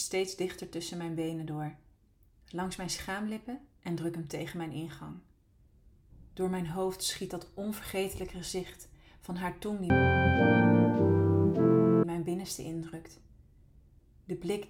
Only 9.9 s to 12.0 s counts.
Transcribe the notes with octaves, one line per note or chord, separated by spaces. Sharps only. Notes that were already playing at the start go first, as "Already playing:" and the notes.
Already playing: F2 C3 G3 C4 G5
A2 F3 A#3 D4
G2 E3 G3
C3 F3 A3 E4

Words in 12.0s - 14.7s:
mijn binnenste indrukt. De blik